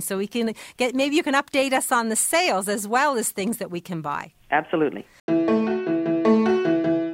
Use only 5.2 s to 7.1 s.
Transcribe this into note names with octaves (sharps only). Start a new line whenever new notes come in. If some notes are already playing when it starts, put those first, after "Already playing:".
E3
A3
F#4
E3
E3
A3
F#4
E3
E3